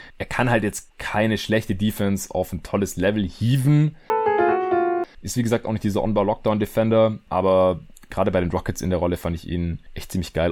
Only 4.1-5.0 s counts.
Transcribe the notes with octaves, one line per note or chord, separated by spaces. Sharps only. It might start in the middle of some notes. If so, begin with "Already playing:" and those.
Already playing: A4 B4
G#4
F4
F#4
F4